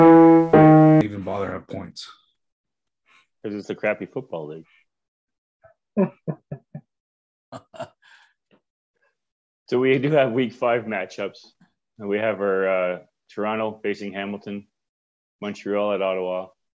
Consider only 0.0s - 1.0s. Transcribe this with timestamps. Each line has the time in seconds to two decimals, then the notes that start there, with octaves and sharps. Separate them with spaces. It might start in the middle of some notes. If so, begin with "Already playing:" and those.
Already playing: E3
0.53 D#3